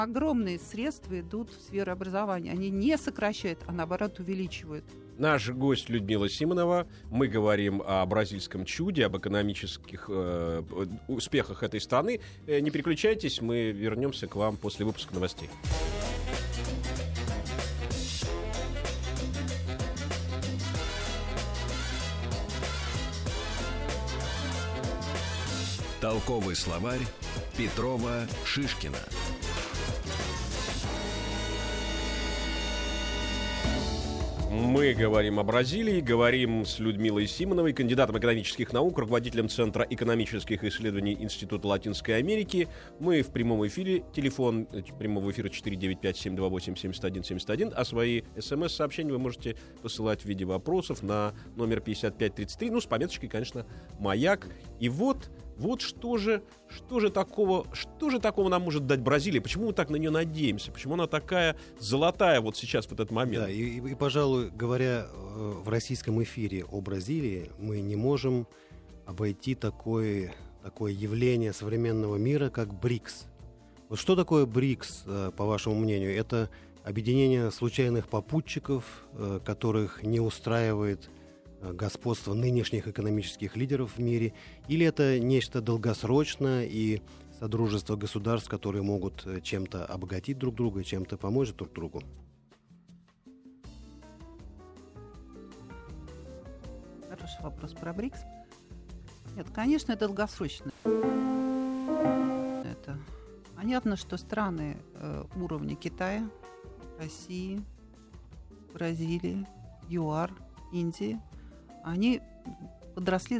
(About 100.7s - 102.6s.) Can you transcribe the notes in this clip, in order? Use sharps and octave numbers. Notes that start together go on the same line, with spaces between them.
A3
C4
D#4
D#4
C4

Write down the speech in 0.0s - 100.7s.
огромные средства идут в сферу образования. Они не сокращают, а наоборот увеличивают. Наш гость Людмила Симонова. Мы говорим о бразильском чуде, об экономических э, успехах этой страны. Э, не переключайтесь, мы вернемся к вам после выпуска новостей. Толковый словарь Петрова Шишкина. Мы говорим о Бразилии, говорим с Людмилой Симоновой, кандидатом экономических наук, руководителем Центра экономических исследований Института Латинской Америки. Мы в прямом эфире, телефон э, прямого эфира 495-728-7171, а свои смс-сообщения вы можете посылать в виде вопросов на номер 5533, ну, с пометочкой, конечно, «Маяк». И вот вот что же, что же такого, что же такого нам может дать Бразилия? Почему мы так на нее надеемся? Почему она такая золотая вот сейчас в этот момент? Да, и, и, пожалуй, говоря э, в российском эфире о Бразилии, мы не можем обойти такое, такое явление современного мира, как БРИКС. Вот что такое БРИКС, э, по вашему мнению? Это объединение случайных попутчиков, э, которых не устраивает господства нынешних экономических лидеров в мире, или это нечто долгосрочное и содружество государств, которые могут э, чем-то обогатить друг друга, чем-то помочь друг другу? Хороший вопрос про БРИКС. Нет, конечно, это долгосрочно.